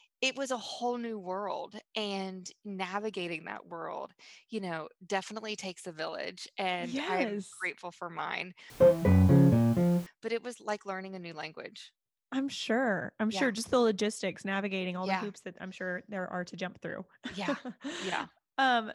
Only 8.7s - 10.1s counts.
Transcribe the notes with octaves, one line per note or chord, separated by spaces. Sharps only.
E3 C5
F#2 B4
C#3 F3
A#2
F3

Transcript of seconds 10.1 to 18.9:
but it was like learning a new language. I'm sure. I'm sure just the logistics, navigating all the Yeah. hoops that I'm sure there are to jump through. Yeah. Yeah. um,